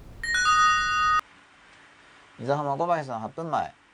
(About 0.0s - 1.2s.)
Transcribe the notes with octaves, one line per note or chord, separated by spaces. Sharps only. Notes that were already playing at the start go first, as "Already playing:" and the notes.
A#6
F#6
D#6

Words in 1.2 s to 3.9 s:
伊沢浜小林さん8分前。